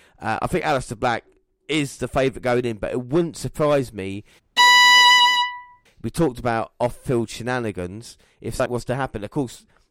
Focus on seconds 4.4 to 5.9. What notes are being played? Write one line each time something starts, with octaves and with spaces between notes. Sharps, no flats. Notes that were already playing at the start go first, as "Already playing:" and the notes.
B5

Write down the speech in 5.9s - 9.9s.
We talked about off-field shenanigans. If that was to happen, of course,